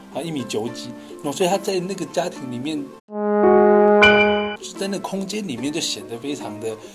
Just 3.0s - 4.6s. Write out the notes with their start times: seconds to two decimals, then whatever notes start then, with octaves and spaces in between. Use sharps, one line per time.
3.11 G#3
3.43 F#4
4.02 F#6 D7 F#7